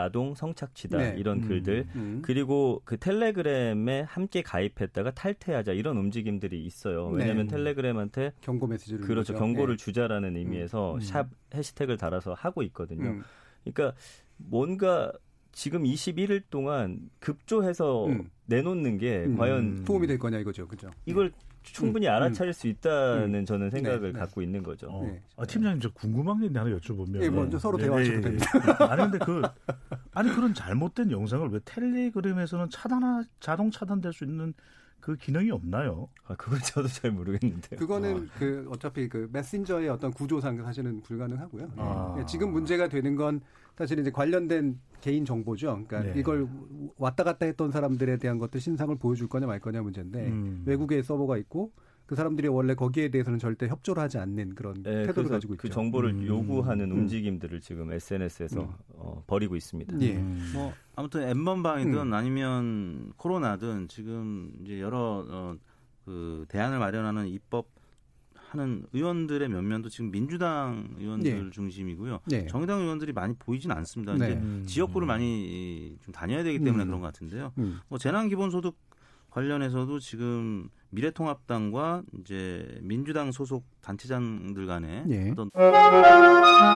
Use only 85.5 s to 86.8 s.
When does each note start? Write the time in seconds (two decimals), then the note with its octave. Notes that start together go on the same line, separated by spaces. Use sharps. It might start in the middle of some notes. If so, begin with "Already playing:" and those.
85.57 F#3
85.72 G#4
85.89 F#3
86.02 F4
86.21 F4
86.43 D#6
86.60 G#3